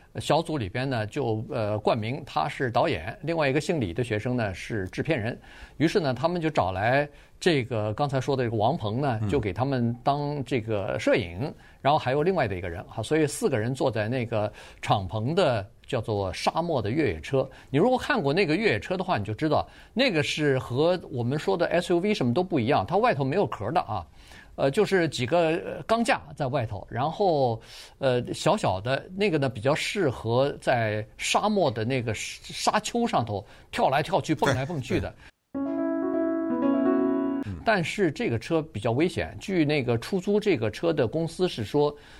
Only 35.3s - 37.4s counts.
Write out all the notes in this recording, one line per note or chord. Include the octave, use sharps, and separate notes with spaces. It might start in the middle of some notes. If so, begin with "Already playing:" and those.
C#4
E4
E4
F#4
E4
B3
C#4
E4
F#4
F#4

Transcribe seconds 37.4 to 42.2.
但是这个车比较危险，据那个出租这个车的公司是说，